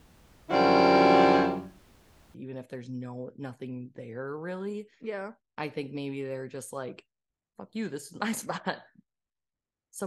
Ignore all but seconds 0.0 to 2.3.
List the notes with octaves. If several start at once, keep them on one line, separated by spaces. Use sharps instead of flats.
F#2 D3 F3 G3 E4 F#4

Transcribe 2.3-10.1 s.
even if there's no nothing there really. Yeah. I think maybe they're just like fuck you this is my spot. So